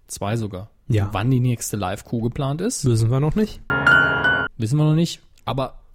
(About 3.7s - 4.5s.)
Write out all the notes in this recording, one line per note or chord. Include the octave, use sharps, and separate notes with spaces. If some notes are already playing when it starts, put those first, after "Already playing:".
Already playing: E1 D2 C#3 F6
F6
F#6
F#6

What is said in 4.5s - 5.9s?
wissen wir noch nicht. Aber